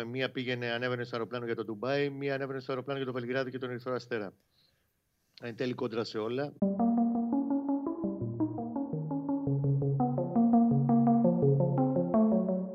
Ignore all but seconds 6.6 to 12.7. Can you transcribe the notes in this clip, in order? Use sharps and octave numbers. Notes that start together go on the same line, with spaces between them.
G3
A#3
A#3
A#3
C#4
C#4
C#4
E4
G3
A#2
D#4
A#3
C#4
D#3
C#4
C#4
C#3
C#3
C#3
B3
F3
A#3
A#3
C#3
A#3
A#3
F3
C#3
F3
C4
F3
A3
F#3
F#3